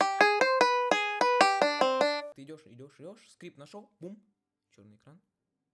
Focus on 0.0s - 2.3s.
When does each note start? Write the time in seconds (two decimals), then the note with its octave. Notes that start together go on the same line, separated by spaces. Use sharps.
0.01 G4
0.21 G#4
0.41 C5
0.61 B4
0.91 G#4
1.21 B4
1.41 G4
1.62 D4
1.81 C4
2.01 D4